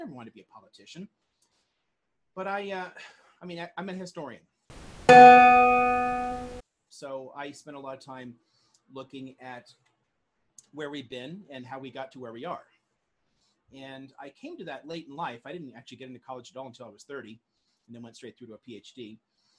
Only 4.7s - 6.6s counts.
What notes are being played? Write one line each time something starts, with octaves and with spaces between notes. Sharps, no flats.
B3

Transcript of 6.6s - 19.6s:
so I spent a lot of time looking at where we've been and how we got to where we are. And I came to that late in life. I didn't actually get into college at all until I was 30, and then went straight through to a PhD.